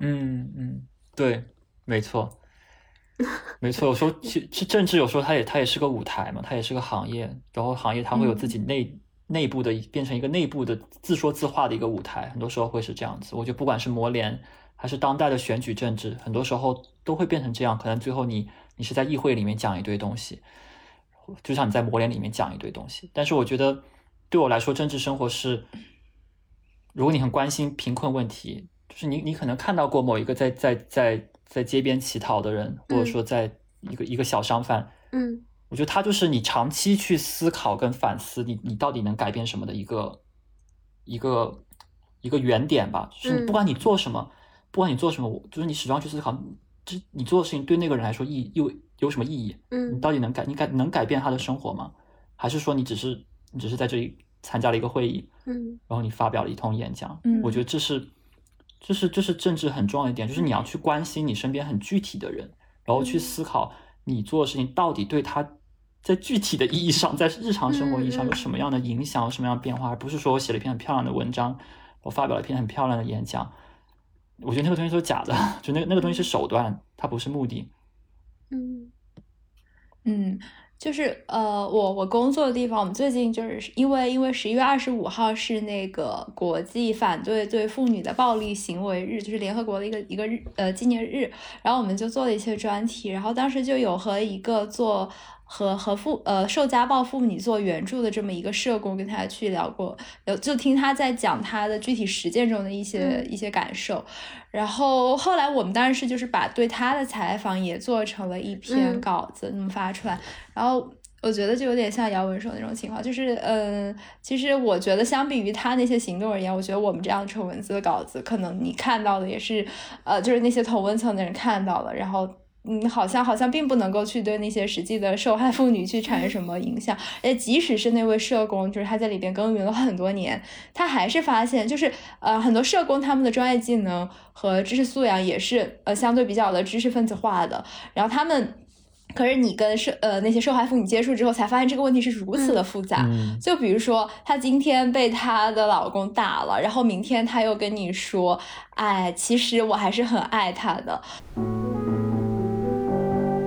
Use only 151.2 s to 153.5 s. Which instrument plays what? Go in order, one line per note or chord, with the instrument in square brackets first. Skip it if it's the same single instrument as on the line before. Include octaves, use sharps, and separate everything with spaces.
[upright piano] A2 [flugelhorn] F#4
[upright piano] B3
[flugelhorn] G#4
[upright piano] A2
[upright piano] A2 [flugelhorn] G4
[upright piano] F#3
B3
G1
G1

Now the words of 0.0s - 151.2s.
嗯嗯，对，没错，没错。有时候其实政治有时候它也它也是个舞台嘛，它也是个行业，然后行业它会有自己内内部的变成一个内部的自说自话的一个舞台，很多时候会是这样子。我觉得不管是磨联还是当代的选举政治，很多时候都会变成这样。可能最后你你是在议会里面讲一堆东西，就像你在磨联里面讲一堆东西。但是我觉得对我来说，政治生活是，如果你很关心贫困问题，就是你你可能看到过某一个在在在在街边乞讨的人，或者说在一个一个小商贩，嗯我觉得他就是你长期去思考跟反思，你你到底能改变什么的一个一个一个原点吧。就是嗯不管你做什么，不管你做什么，我就是你始终要去思考，这你做的事情对那个人来说意有有什么意义？嗯你嗯到底能改你改能改变他的生活吗？还是说你只是你只是在这里参加了一个会议，嗯然后你发表了一通演讲？嗯我觉得这是这是这是政治很重要的一点，就是你要去关心你身边很具体的人，然后去思考你做的事情到底对他在具体的意义上，在日常生活意义上有什么样的影响，有什么样的变化，而不是说我写了一篇很漂亮的文章，我发表了一篇很漂亮的演讲。我觉得那个东西都是假的，就那个那个东西是手段，它不是目的。嗯嗯，就是呃，我我工作的地方，我们最近就是因为因为十一月二十五号是那个国际反对对妇女的暴力行为日，就是联合国的一个一个日呃纪念日，然后我们就做了一些专题，然后当时就有和一个做。和和父呃受家暴妇女做援助的这么一个社工跟他去聊过，有就听他在讲他的具体实践中的一些、嗯一些感受，然后后来我们当然是就是把对他的采访也做成了一篇嗯稿子，那么发出来，然后。我觉得就有点像姚文说的那种情况，就是，嗯，其实我觉得相比于他那些行动而言，我觉得我们这样纯文字的稿子，可能你看到的也是，呃，就是那些同温层的人看到了，然后，嗯，好像好像并不能够去对那些实际的受害妇女去产生什么影响，而且即使是那位社工，就是他在里边耕耘了很多年，他还是发现，就是呃，很多社工他们的专业技能和知识素养也是呃相对比较的知识分子化的，然后他们。可是你跟受呃那些受害妇女接触之后，才发现这个问题是如此的复杂。嗯就比如说，她今天被她的老公打了，然后明天她又跟你说，哎，其实我还是很爱他的。